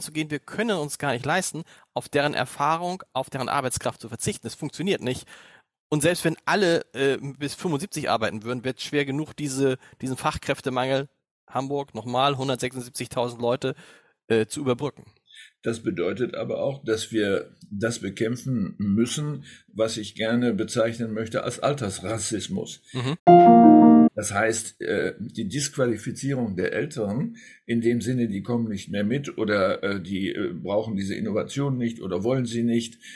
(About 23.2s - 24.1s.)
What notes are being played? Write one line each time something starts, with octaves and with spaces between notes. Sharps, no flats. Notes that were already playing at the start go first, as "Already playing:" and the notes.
F3 F5
A#3
D#4
A#3